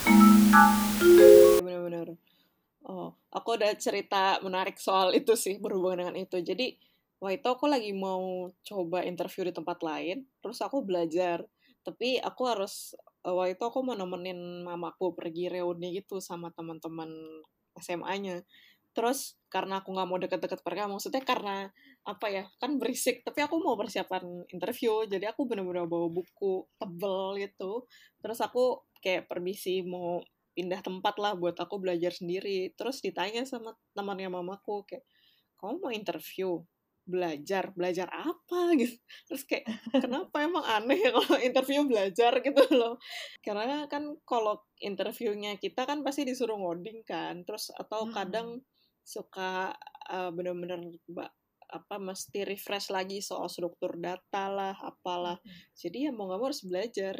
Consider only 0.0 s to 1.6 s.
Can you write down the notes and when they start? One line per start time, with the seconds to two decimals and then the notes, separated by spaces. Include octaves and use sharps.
0.06 G#3 A#3 E4
0.20 E6
0.53 G#5 A5 D6 E6 F#6 G#6
1.01 F4
1.18 G#4 C5
1.44 C#6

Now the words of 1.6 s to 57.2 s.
benar-benar. Oh, aku ada cerita menarik soal itu sih, berhubungan dengan itu. Jadi, wah itu aku lagi mau coba interview di tempat lain, terus aku belajar. Tapi aku harus, eh, wah itu aku mau nemenin mamaku pergi reuni gitu sama teman-teman SMA-nya terus karena aku nggak mau deket-deket mereka maksudnya karena apa ya kan berisik tapi aku mau persiapan interview jadi aku bener-bener bawa buku tebel gitu. Terus aku kayak permisi mau pindah tempat lah buat aku belajar sendiri. Terus ditanya sama temannya mamaku kayak kamu mau interview belajar belajar apa gitu. Terus kayak kenapa emang aneh ya kalau interview belajar? gitu loh. Karena kan kalau interviewnya kita kan pasti disuruh ngoding kan. Terus atau kadang suka uh, bener-bener apa mesti refresh lagi soal struktur data lah apalah. Jadi ya mau nggak mau harus belajar.